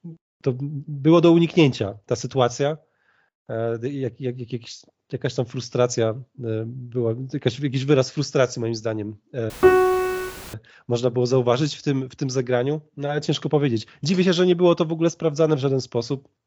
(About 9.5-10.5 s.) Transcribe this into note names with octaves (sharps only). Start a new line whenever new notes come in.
F#4